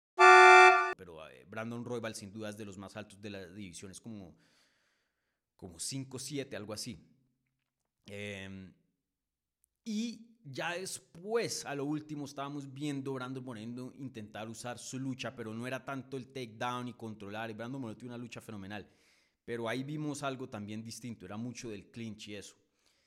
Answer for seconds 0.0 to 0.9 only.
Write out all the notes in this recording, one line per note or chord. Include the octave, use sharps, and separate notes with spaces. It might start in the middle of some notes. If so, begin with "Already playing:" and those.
F#4 F5 A5 D6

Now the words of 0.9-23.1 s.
Pero eh, Brandon Royal sin duda es de los más altos de la división, es como, como 5-7, algo así. Eh, y ya después, a lo último, estábamos viendo Brandon Moreno intentar usar su lucha, pero no era tanto el takedown y controlar. Y Brandon Moreno tiene una lucha fenomenal. Pero ahí vimos algo también distinto, era mucho del clinch y eso.